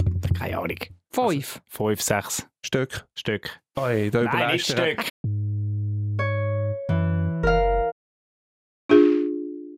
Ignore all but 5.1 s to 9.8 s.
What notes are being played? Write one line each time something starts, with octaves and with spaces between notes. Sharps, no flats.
G#2
C#5
F#2 E3
F#1 A#4 F5
D4 F4 G#4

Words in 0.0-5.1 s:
keine Ahnung, Fünf. fünf, sechs Stück. Stück. Oi, da Nein, nicht Stück.